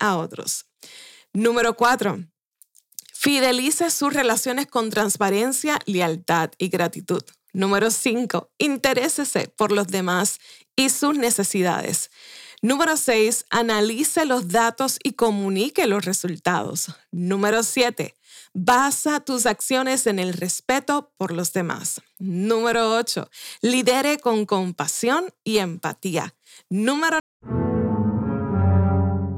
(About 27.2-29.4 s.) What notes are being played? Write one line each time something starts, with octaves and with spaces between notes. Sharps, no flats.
E2 B2 A3
G#2
F2 C#3
F#2 C#3 G3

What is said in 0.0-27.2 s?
a otros. Número cuatro, fidelice sus relaciones con transparencia, lealtad y gratitud. Número 5. Interésese por los demás y sus necesidades. Número 6. Analice los datos y comunique los resultados. Número 7. Basa tus acciones en el respeto por los demás. Número 8. Lidere con compasión y empatía. Número